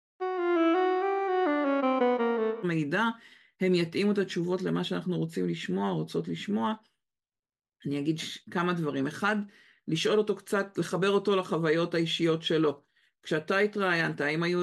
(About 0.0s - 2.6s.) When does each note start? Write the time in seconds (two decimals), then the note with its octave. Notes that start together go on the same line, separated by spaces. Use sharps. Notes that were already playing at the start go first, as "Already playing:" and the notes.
0.21 F#4
0.39 F4
0.56 E4
0.75 F#4
1.02 G4
1.29 F#4
1.47 D4
1.65 C#4
1.83 C4
2.01 B3
2.19 A#3
2.37 A3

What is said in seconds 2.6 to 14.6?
מידע, הם יתאימו את התשובות למה שאנחנו רוצים לשמוע, רוצות לשמוע. אני אגיד כמה דברים. אחד, לשאול אותו קצת, לחבר אותו לחוויות האישיות שלו. כשאתה התראיינת, האם היו